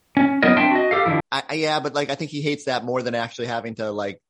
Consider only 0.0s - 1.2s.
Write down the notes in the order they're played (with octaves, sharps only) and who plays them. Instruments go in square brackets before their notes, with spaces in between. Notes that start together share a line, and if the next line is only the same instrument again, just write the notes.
[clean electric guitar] C#4
F#3 B3 E4 A#4 D#5
C4 D4 E5 G5 A5 C6
F#4 D#5
G4 A4 F5
D3 D#3 F3 E4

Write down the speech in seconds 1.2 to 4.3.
I, yeah, but like I think he hates that more than actually having to like